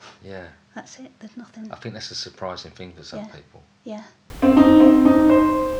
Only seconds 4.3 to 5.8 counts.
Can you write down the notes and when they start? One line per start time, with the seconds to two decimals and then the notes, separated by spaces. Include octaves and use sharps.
4.42 C4
4.57 D#4
4.80 C4
5.05 D#4
5.29 C5